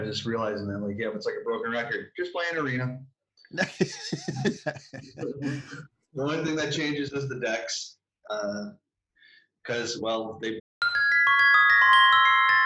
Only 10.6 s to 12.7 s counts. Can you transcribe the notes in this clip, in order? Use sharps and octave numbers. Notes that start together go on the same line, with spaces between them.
F6
G#6
B6
C#6
G#6
D#6
A#6
C6
G7
E6
C7
A6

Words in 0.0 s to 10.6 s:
was just realizing that, like, yeah, it's like a broken record. Just playing arena. the only thing that changes is the decks, Uh because well, they